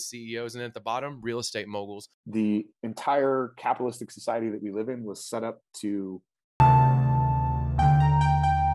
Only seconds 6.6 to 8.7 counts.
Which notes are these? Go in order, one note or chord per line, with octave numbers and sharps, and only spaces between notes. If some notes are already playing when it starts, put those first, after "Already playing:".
Already playing: D2 C3 D#3 A5
D#2 D3 G5
A#5
G5
G5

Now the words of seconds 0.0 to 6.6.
CEOs, and then at the bottom, real estate moguls. The entire capitalistic society that we live in was set up to